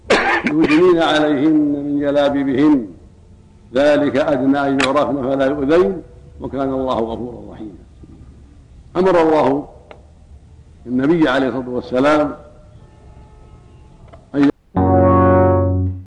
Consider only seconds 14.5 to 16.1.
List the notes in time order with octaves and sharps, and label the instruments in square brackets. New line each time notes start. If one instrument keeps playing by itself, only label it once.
[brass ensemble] F#1 A#2 F#3 [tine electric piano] F#2